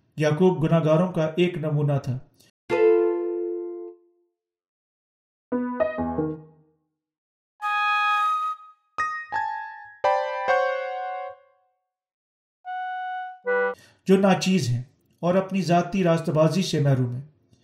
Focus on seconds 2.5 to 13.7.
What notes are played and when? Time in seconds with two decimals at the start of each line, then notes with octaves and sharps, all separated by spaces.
2.70 F4 A4 B4
5.52 B3
5.80 D#5
5.98 E2
6.18 D#3
7.63 G#5 D#6
8.98 D#6 A#6
9.32 G#5 A5 G#6
10.04 C5 D5 G5 A5 B5
10.48 C5 C#5 F#5 C#6 G6
12.67 F#5
13.47 G3 B4